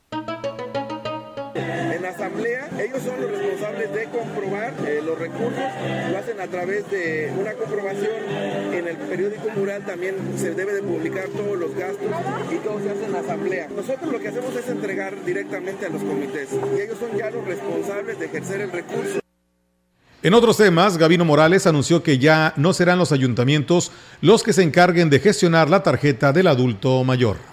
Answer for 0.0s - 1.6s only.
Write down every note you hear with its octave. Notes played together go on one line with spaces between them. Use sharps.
D#4
E4
C#4
B3
C#4
D#4
D#4
C#4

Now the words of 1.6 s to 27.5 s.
En la asamblea, ellos son los responsables de comprobar eh, los recursos. Lo hacen a través de una comprobación. En el periódico mural también se debe de publicar todos los gastos y todo se hace en la asamblea. Nosotros lo que hacemos es entregar directamente a los comités y ellos son ya los responsables de ejercer el recurso. En otros temas, Gabino Morales anunció que ya no serán los ayuntamientos los que se encarguen de gestionar la tarjeta del adulto mayor.